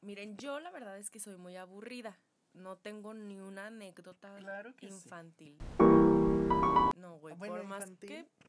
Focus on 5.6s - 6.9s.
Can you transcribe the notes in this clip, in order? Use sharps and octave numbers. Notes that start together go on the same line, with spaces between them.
E3 G3 A#3 C#6
B5
C#6
B5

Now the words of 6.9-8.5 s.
No, güey, por más que